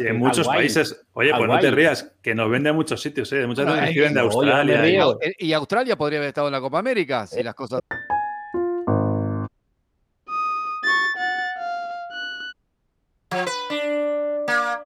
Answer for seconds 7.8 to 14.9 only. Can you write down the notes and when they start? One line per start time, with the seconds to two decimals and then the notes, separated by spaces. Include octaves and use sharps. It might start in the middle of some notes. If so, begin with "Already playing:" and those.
7.91 A6
8.10 G#5
8.54 F4
8.87 G#1
10.29 D#6
10.84 C#6 A6
11.17 F#5 A6
11.58 F5
12.12 F#6
13.31 F3
13.46 B4
13.70 D4
14.48 A#3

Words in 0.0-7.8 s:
Sí, en muchos Hawaii. países. Oye, pues no te rías, que nos vende a muchos sitios, ¿eh? De muchas veces escriben de Australia. Y, y, Australia podría haber estado en la Copa América, si las cosas.